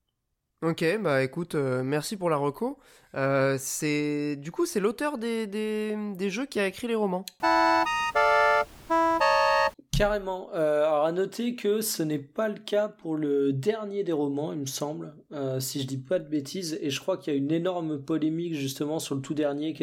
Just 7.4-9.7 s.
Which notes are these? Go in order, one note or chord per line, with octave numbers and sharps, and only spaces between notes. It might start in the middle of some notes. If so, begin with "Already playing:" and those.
E4 F#5 A5
A#5 D#6
A4 D5 F5
E4
C#5 D#5 A5 A#5